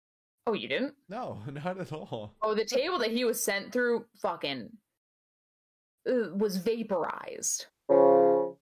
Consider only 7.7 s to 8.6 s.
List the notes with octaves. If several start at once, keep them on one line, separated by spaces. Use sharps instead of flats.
C#3 F3